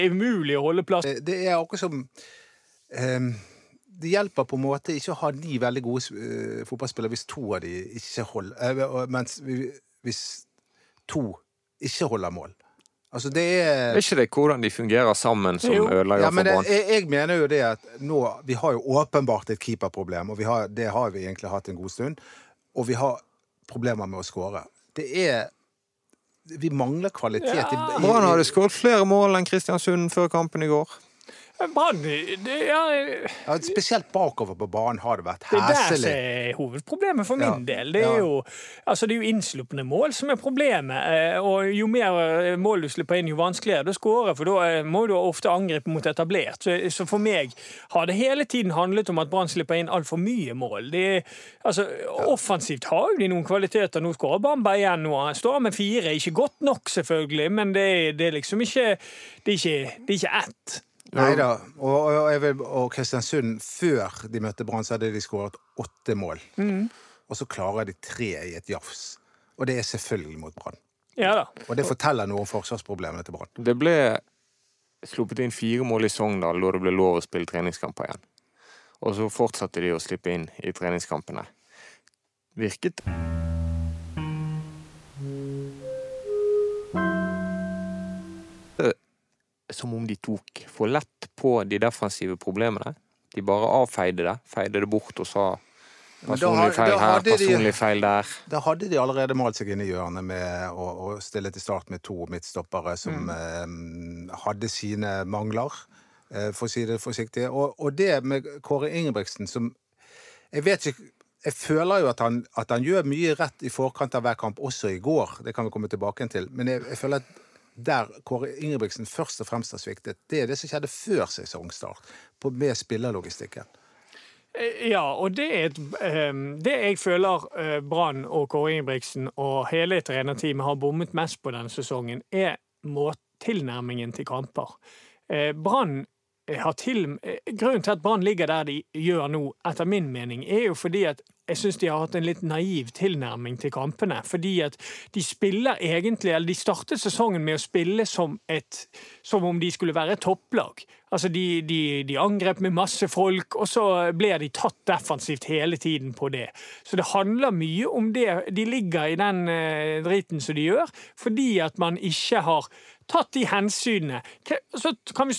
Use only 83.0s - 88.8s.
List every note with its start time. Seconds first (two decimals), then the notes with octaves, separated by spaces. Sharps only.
83.06 E2
84.17 D#3
85.14 C#3
85.81 C5
86.24 G#4
86.93 F2 F#3 E4 E5 C6 G6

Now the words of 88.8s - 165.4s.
det som om de tok for lett på de defensive problemene? De bare avfeide det, feide det bort og sa personlig feil her, personlig feil der. Da hadde de allerede malt seg inn i hjørnet med å, å stille til start med to midtstoppere som eh, hadde sine mangler, eh, for å si det forsiktig. Og, og det med Kåre Ingebrigtsen som Jeg vet ikke Jeg føler jo at han, at han gjør mye rett i forkant av hver kamp, også i går. Det kan vi komme tilbake til. Men jeg, jeg føler at der Kåre Ingebrigtsen først og fremst har sviktet, det er det som skjedde før sesongstart, med spillerlogistikken. Eh, Ja, og det er et ehm, Det jeg føler eh, Brann og Kåre Ingebrigtsen og hele trenerteamet har bommet mest på denne sesongen, er tilnærmingen til kamper. Eh, Brann har til Grunnen til at Brann ligger der de gjør nå, etter min mening, er jo fordi at jeg syns de har hatt en litt naiv tilnærming til kampene. Fordi at de spiller egentlig Eller de startet sesongen med å spille som, et, som om de skulle være et topplag. Altså de, de, de, angrep med masse folk, og så ble de tatt defensivt hele tiden på det. Så det handler mye om det. De ligger i den uh, driten som de gjør, fordi at man ikke har tatt de hensynene. Så kan vi